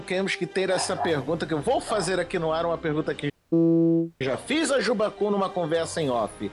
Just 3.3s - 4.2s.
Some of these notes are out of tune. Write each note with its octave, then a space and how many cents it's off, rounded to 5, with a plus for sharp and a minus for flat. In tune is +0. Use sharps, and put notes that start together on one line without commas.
E3 +10